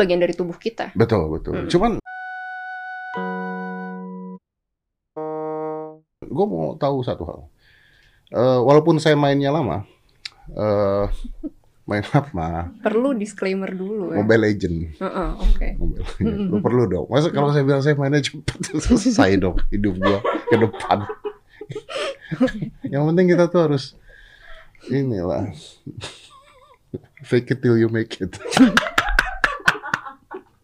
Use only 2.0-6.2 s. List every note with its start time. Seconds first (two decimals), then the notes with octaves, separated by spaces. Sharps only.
2.07 F#5
3.14 F#3 A#4 B5
5.17 D#3